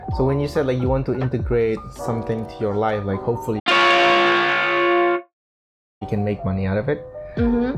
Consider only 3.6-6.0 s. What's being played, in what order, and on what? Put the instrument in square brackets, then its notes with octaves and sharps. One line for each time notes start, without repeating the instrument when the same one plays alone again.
[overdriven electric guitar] F4 C#5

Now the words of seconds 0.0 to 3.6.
So when you said like you want to integrate something to your life, like hopefully